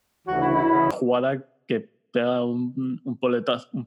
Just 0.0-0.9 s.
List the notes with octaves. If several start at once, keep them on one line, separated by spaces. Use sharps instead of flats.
D2 C#3 E3 F#4
E4
E4
C#3 E3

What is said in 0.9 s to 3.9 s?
jugada que pega un, un, un